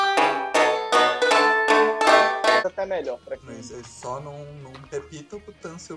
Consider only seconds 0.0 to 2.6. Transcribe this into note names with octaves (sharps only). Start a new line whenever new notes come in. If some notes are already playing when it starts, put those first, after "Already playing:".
Already playing: G4
C#3 E3 G3
B2 F#3 B3 A4
B2 F#3 B3
B4
D3 A3 A4
D3 A3
A4
B2 A3 G4
B2 A3